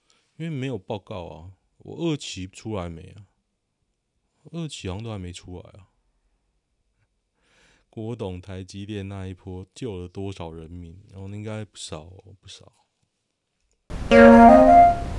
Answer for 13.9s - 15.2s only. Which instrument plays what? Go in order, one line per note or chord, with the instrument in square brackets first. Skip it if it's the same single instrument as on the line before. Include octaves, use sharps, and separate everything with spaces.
[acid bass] A#3 [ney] C#5
[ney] F5
[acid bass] C4 [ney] D#5
[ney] F5